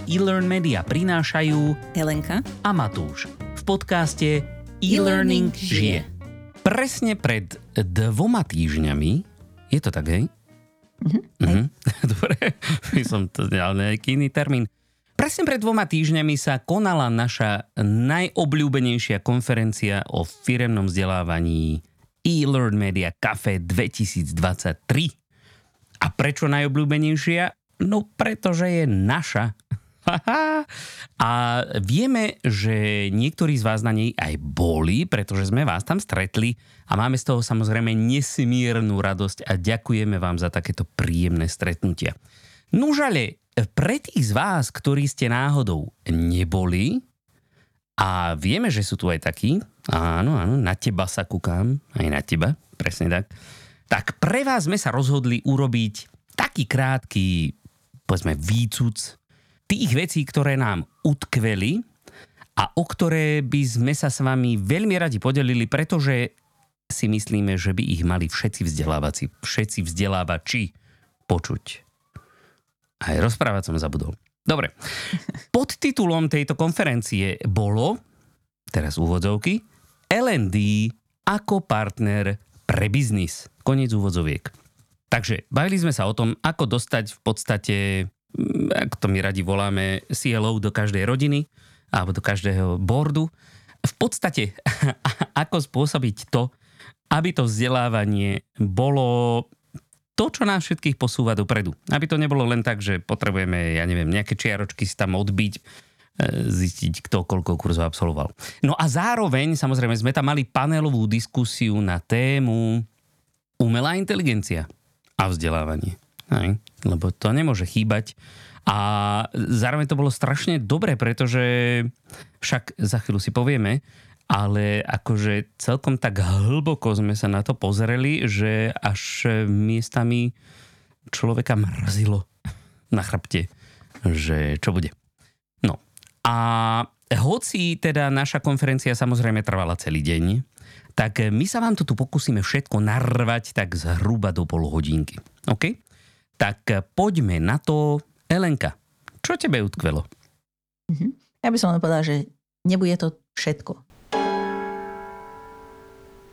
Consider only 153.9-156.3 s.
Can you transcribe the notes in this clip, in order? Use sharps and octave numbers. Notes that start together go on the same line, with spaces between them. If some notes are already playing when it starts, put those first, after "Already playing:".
G3 A3 C#4 G#5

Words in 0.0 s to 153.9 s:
e-learn media prinášajú Helenka a Matúš v podcaste E-Learning žije. Presne pred dvoma týždňami, je to tak, hej? Mhm, Mhm. Dobre, som to dal nejaký iný termín. Presne pred dvoma týždňami sa konala naša najobľúbenejšia konferencia o firemnom vzdelávaní e-Learn Media Cafe 2023. A prečo najobľúbenejšia? No pretože je naša. A vieme, že niektorí z vás na nej aj boli, pretože sme vás tam stretli a máme z toho samozrejme nesmiernu radosť a ďakujeme vám za takéto príjemné stretnutia. Nužale, pre tých z vás, ktorí ste náhodou neboli, a vieme, že sú tu aj takí, áno, áno, na teba sa kúkam, aj na teba, presne tak, tak pre vás sme sa rozhodli urobiť taký krátky, povedzme, výcuc tých vecí, ktoré nám utkveli a o ktoré by sme sa s vami veľmi radi podelili, pretože si myslíme, že by ich mali všetci vzdelávací, všetci vzdelávači počuť. Aj rozprávať som zabudol. Dobre. Podtitulom tejto konferencie bolo, teraz úvodzovky, LND ako partner pre biznis. Koniec úvodzoviek. Takže bavili sme sa o tom, ako dostať v podstate, mm, ak to my radi voláme, CLO do každej rodiny alebo do každého boardu. V podstate, ako spôsobiť to, aby to vzdelávanie bolo to, čo nás všetkých posúva dopredu. Aby to nebolo len tak, že potrebujeme, ja neviem, nejaké čiaročky si tam odbiť, e, zistiť, kto koľko kurzov absolvoval. No a zároveň, samozrejme, sme tam mali panelovú diskusiu na tému umelá inteligencia a vzdelávanie. Hej? Lebo to nemôže chýbať. A zároveň to bolo strašne dobre, pretože však za chvíľu si povieme, ale akože celkom tak hlboko sme sa na to pozreli, že až miestami človeka mrzilo na chrbte, že čo bude. No a hoci teda naša konferencia samozrejme trvala celý deň, tak my sa vám to tu pokúsime všetko narvať tak zhruba do pol hodinky. OK? Tak poďme na to. Elenka, čo tebe utkvelo? Mhm. Ja by som len povedala, že nebude to všetko,